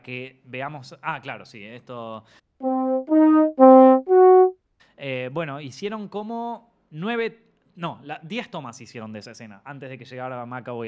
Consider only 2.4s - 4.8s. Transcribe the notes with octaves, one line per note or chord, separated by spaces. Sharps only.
C4
D#4
C4
F#4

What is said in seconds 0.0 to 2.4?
que veamos. Ah, claro, sí, esto.